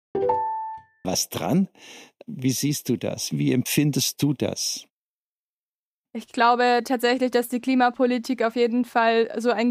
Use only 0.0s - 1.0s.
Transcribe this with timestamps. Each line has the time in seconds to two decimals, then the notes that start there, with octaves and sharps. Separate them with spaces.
0.15 G4
0.22 B4
0.29 A5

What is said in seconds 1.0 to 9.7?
was dran? Wie siehst du das? Wie empfindest du das? Ich glaube tatsächlich, dass die Klimapolitik auf jeden Fall so einen